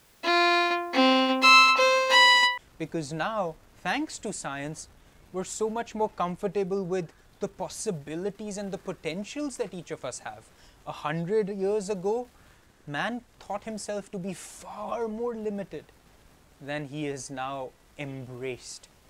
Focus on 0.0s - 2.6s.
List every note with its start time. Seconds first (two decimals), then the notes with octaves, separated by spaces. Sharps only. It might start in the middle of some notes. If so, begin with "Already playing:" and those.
0.24 F4
0.93 C4
1.42 C6 E6
1.77 C5
2.10 B5